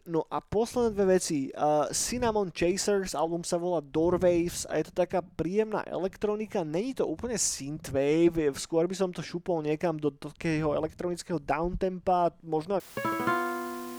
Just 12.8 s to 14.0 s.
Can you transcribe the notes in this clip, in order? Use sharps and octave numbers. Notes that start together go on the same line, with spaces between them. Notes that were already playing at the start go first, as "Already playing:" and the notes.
C#5
E4
C#5
B3
F4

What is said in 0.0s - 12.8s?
No a posledné dve veci. Uh, Cinnamon Chasers, album sa volá Doorwaves a je to taká príjemná elektronika. Není to úplne synthwave, skôr by som to šupol niekam do takého elektronického downtempa, možno